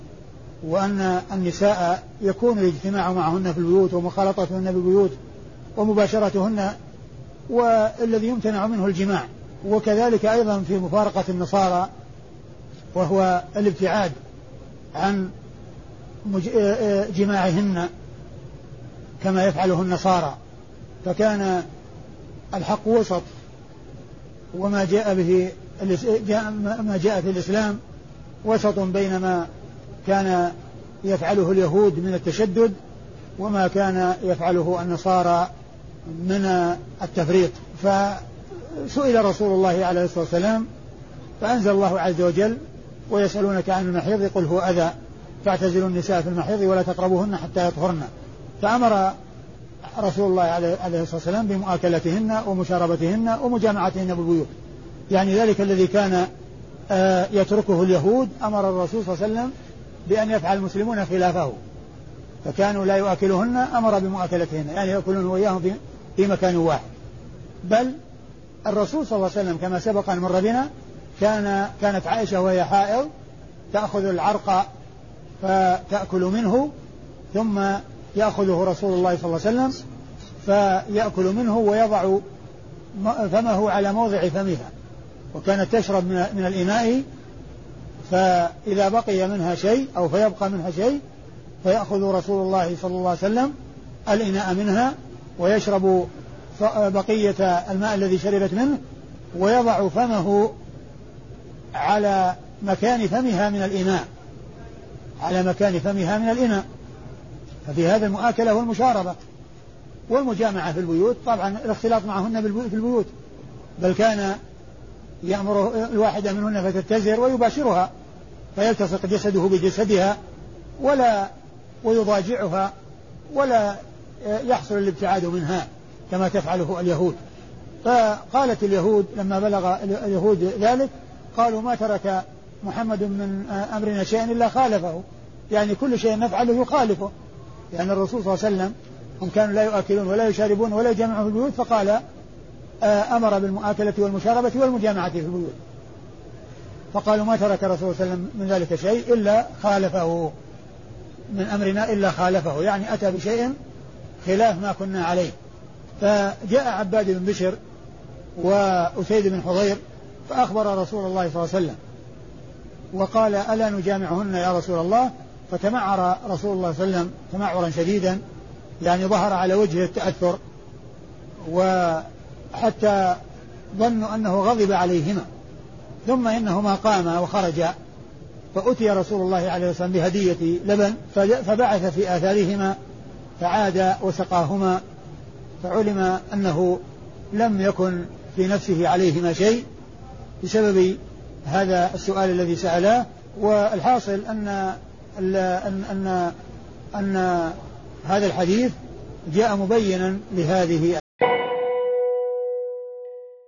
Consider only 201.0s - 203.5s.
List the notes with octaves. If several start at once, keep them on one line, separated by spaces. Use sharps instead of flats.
B4 F#5 B5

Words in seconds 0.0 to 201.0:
وأن النساء يكون الاجتماع معهن في البيوت ومخالطتهن بالبيوت ومباشرتهن والذي يمتنع منه الجماع. وكذلك أيضا في مفارقة النصارى وهو الابتعاد عن جماعهن كما يفعله النصارى. فكان الحق وسط وما جاء به ما جاء في الإسلام وسط بين ما كان يفعله اليهود من التشدد وما كان يفعله النصارى من التفريط. فسئل رسول الله عليه الصلاة والسلام فأنزل الله عز وجل ويسألونك عن المحيض قل هو أذى فاعتزلوا النساء في المحيض ولا تقربوهن حتى يطهرن. فأمر رسول الله عليه الصلاة والسلام بمؤاكلتهن ومشاربتهن ومجامعتهن بالبيوت. يعني ذلك الذي كان يتركه اليهود أمر الرسول صلى الله عليه وسلم بأن يفعل المسلمون خلافه. فكانوا لا يؤكلهن أمر بمؤاكلتهن يعني يأكلون وإياهم في مكان واحد. بل الرسول صلى الله عليه وسلم كما سبق أن مر بنا كان كانت عائشة وهي حائض تأخذ العرق فتأكل منه ثم يأخذه رسول الله صلى الله عليه وسلم فيأكل منه ويضع فمه على موضع فمها. وكانت تشرب من الإناء فإذا بقي منها شيء أو فيبقى منها شيء فيأخذ رسول الله صلى الله عليه وسلم الإناء منها ويشرب بقية الماء الذي شربت منه ويضع فمه على مكان فمها من الإناء على مكان فمها من الإناء. ففي هذا المؤاكلة والمشاربة والمجامعة في البيوت طبعا الاختلاط معهن في البيوت بل كان يأمر الواحدة منهن فتتزر ويباشرها فيلتصق جسده بجسدها ولا ويضاجعها ولا يحصل الابتعاد منها كما تفعله اليهود. فقالت اليهود لما بلغ اليهود ذلك قالوا ما ترك محمد من أمرنا شيئا إلا خالفه. يعني كل شيء نفعله يخالفه. يعني الرسول صلى الله عليه وسلم هم كانوا لا يؤكلون ولا يشاربون ولا يجمعون في البيوت فقال أمر بالمؤاكلة والمشاربة والمجامعة في البيوت. فقالوا ما ترك الرسول صلى الله عليه وسلم من ذلك شيء إلا خالفه من أمرنا إلا خالفه. يعني أتى بشيء خلاف ما كنا عليه. فجاء عباد بن بشر وأسيد بن حضير فأخبر رسول الله صلى الله عليه وسلم وقال ألا نجامعهن يا رسول الله؟ فتمعر رسول الله صلى الله عليه وسلم تمعرا شديدا يعني ظهر على وجهه التأثر وحتى ظنوا أنه غضب عليهما. ثم إنهما قاما وخرجا. فأتي رسول الله عليه والسلام بهدية لبن فبعث في آثارهما فعاد وسقاهما فعلم أنه لم يكن في نفسه عليهما شيء بسبب هذا السؤال الذي سألاه. والحاصل أن أن أن أن هذا الحديث جاء مبينا لهذه